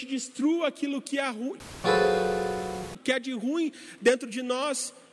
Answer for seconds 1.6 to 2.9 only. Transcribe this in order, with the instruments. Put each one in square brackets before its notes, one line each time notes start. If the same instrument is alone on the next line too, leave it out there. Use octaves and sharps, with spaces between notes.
[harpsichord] F#3 F4 G#4 A4 B4 C5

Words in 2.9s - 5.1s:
de ruim dentro de nós,